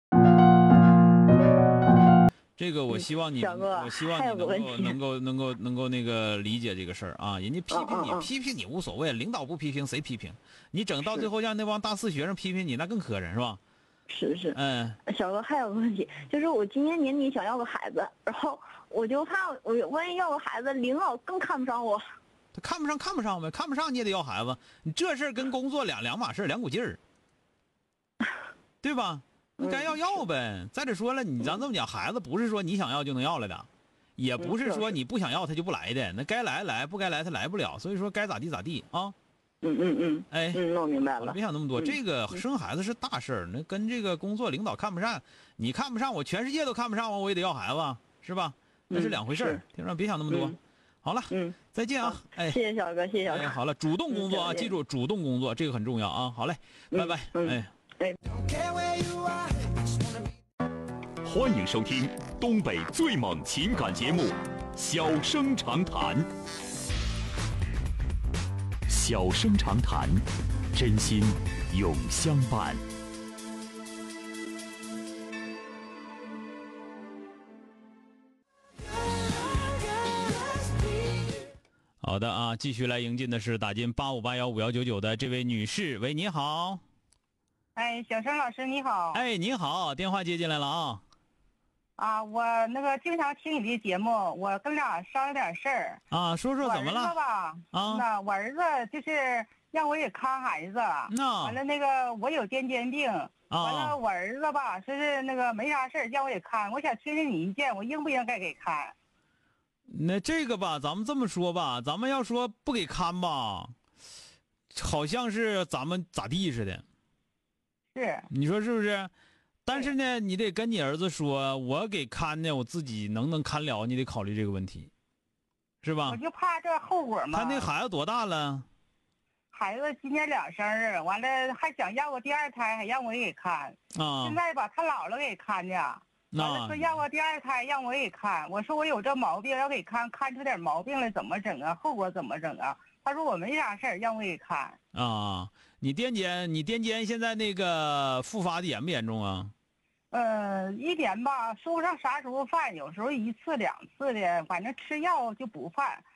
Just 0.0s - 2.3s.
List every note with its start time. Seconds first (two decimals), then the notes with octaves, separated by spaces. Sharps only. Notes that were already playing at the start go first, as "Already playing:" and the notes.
0.12 A#2 F3 F#5
0.25 F5
0.38 F#5
0.70 A#2 F3 F5
1.28 B2 D#5
1.39 C#5
1.43 D5
1.57 F#5
1.82 F#5
1.87 A#2 F3 G5
1.96 F#5
2.07 F5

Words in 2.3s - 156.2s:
这个我希望你，我希望你能够能够能够能够那个理解这个事儿啊。人家批评你，批评你无所谓，领导不批评谁批评？你整到最后让那帮大四学生批评你，那更磕碜是吧？是是，嗯。小哥还有个问题，就是我今年年底想要个孩子，然后我就怕我万一要个孩子，领导更看不上我。他看不上看不上呗，看不上你也得要孩子，你这事儿跟工作两两码事两股劲儿，对吧？你该要要呗。再者说了，你咱这么讲，孩子不是说你想要就能要来的，也不是说你不想要他就不来的。那该来来，不该来他来不了。所以说该咋地咋地啊。嗯嗯嗯。哎，嗯，我明白了。别想那么多，这个生孩子是大事儿，那跟这个工作领导看不上，你看不上我，全世界都看不上我，我也得要孩子，是吧？那是两回事儿。听着，别想那么多。好了，嗯，再见啊。哎，谢谢小哥，谢谢小哥。好了，主动工作啊，记住主动工作，这个很重要啊。好嘞，拜拜。哎。欢迎收听东北最猛情感节目《小生长谈》。小生长谈，真心永相伴。好的啊，继续来迎进的是打进八五八幺五幺九九的这位女士，喂，你好。哎，小生老师你好！哎，你好，电话接进来了啊！啊，我那个经常听你的节目，我跟俩商量点事儿啊，说说怎么了？吧，啊，那我儿子就是让我也看孩子，那完了那个我有癫痫病，完了我儿子吧说是那个没啥事儿让我也看，我想听听你意见，我应不应该给看？那这个吧，咱们这么说吧，咱们要说不给看吧，好像是咱们咋地似的。是，你说是不是？但是呢，你得跟你儿子说，我给看呢，我自己能不能看了？你得考虑这个问题，是吧？我就怕这后果嘛。他那孩子多大了？孩子今年两生日，完了还想要个第二胎，还让我给看。啊。现在吧，他姥姥给看呢，完了说要个第二胎，让我给看。我说我有这毛病，要给看看出点毛病来，怎么整啊？后果怎么整啊？他说我没啥事儿，让我给看。啊。你癫痫，你癫痫现在那个复发的严不严重啊？呃，一年吧，说不上啥时候犯，有时候一次两次的，反正吃药就不犯。